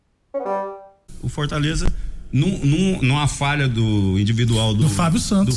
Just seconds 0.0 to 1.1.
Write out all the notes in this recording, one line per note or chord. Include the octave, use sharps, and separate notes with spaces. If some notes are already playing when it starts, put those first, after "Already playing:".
C#4
B3
G3